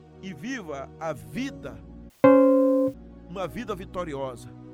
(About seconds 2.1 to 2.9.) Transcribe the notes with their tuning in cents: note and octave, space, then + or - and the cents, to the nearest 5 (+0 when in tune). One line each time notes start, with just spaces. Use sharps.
C#4 +5 C5 -15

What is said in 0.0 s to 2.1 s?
e viva a vida,